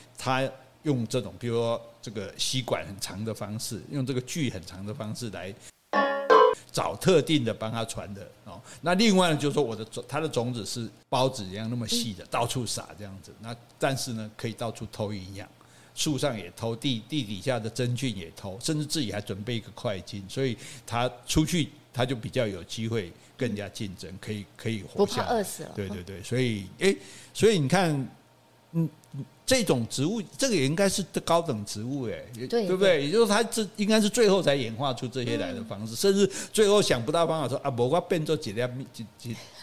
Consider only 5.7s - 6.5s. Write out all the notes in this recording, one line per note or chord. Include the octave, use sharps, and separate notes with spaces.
G#3 C#4 A6
A4 B4 C5 B5 C#6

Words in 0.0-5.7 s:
他用这种，比如说这个吸管很长的方式，用这个锯很长的方式来